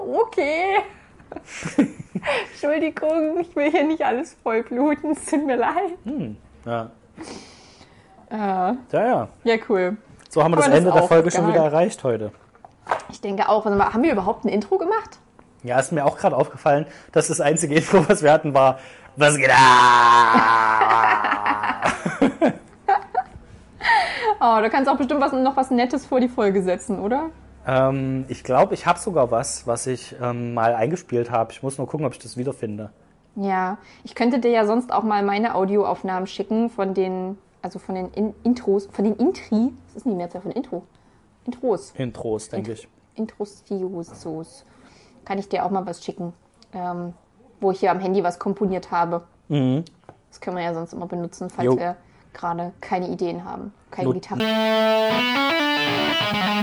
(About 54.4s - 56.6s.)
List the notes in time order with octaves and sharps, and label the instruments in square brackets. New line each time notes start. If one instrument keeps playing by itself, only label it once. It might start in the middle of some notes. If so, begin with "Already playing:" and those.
Already playing: [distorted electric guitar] A3
B3
C#4
E4
D4
A4
G#4
F#4
E4
G#3
G#3
F#3
G#3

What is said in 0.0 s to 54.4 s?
okay. Entschuldigung, ich will hier nicht alles vollbluten, es tut mir leid. Ja. Äh, ja, ja. ja, cool. So haben wir das Ende der Folge schon geil. wieder erreicht heute. Ich denke auch, mal, haben wir überhaupt ein Intro gemacht? Ja, ist mir auch gerade aufgefallen, dass das einzige Intro, was wir hatten, war Was geht ab? Oh, da kannst du auch bestimmt was, noch was Nettes vor die Folge setzen, oder? ähm, ich glaube, ich habe sogar was, was ich ähm, mal eingespielt habe. Ich muss nur gucken, ob ich das wiederfinde. Ja, ich könnte dir ja sonst auch mal meine Audioaufnahmen schicken von den, also von den In Intros, von den Intri, das ist nicht mehr von Intro, Intros, Intros, denke ich. Introsiosos. Kann ich dir auch mal was schicken, ähm, wo ich hier am Handy was komponiert habe. Das können wir ja sonst immer benutzen, falls Jo. wir gerade keine Ideen haben, keine Not Gitarre.